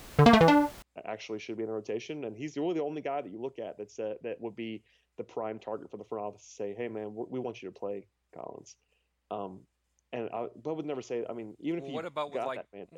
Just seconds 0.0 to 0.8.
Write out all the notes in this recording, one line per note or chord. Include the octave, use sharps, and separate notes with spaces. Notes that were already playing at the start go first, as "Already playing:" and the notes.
D3
A#3
A3
E3
D4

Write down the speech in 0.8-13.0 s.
actually should be in the rotation, and he's really the only guy that you look at that's uh, that would be the prime target for the front office to say, "Hey, man, we we want you to play Collins." Um, and I, Bud would never say. I mean, even if what about with like mandate.